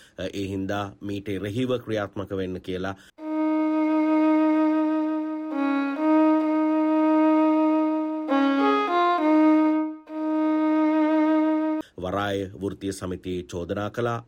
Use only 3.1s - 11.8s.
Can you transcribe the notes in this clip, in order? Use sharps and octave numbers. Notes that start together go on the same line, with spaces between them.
D#4
C#4
D#4
D#4
C#4
G#4
F4
D#4
D#4